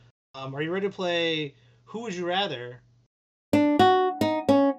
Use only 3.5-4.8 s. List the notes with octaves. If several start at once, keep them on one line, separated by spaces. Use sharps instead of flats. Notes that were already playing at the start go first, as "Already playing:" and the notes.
D4
F#4
D#4
C#4